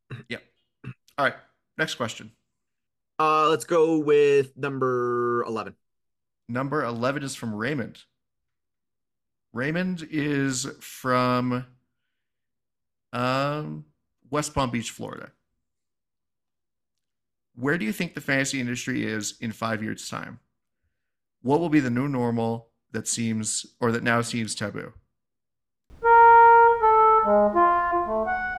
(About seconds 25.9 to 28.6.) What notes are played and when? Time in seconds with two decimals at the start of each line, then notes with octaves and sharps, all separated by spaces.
26.04 A#4
26.82 A4
27.25 G#3
27.55 F4
28.06 A3
28.26 F#5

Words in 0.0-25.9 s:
Yeah. All right. Next question. Uh, let's go with number eleven. Number 11 is from Raymond. Raymond is from um, West Palm Beach, Florida. Where do you think the fantasy industry is in five years' time? What will be the new normal that seems, or that now seems taboo?